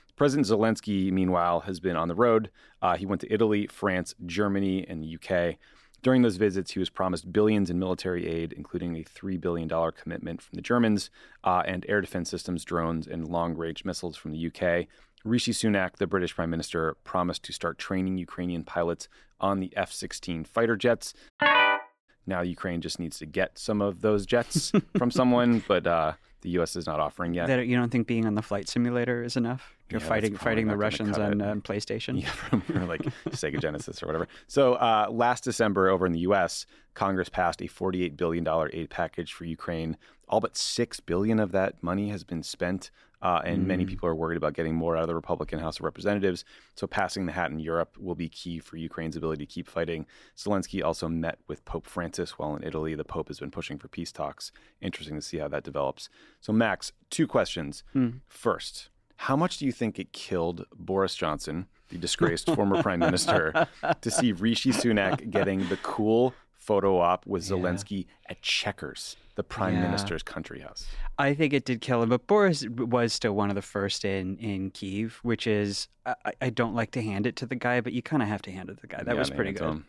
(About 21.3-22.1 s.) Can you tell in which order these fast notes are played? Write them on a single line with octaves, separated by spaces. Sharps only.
D4 C#5 D#4 B4 G4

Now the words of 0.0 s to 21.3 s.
President Zelensky, meanwhile, has been on the road. Uh, he went to Italy, France, Germany, and the UK. During those visits, he was promised billions in military aid, including a $3 billion commitment from the Germans, uh, and air defense systems, drones, and long range missiles from the UK. Rishi Sunak, the British Prime Minister, promised to start training Ukrainian pilots on the F 16 fighter jets.